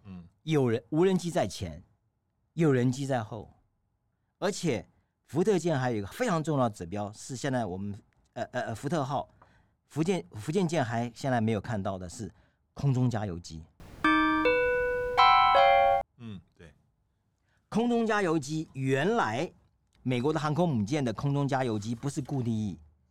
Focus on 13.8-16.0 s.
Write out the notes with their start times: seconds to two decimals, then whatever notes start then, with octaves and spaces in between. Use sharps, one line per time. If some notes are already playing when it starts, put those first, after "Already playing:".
14.04 D#4 D6 G6
14.45 B4
15.18 F#5 G5 B5 C6 E6
15.55 C#5 F5 G5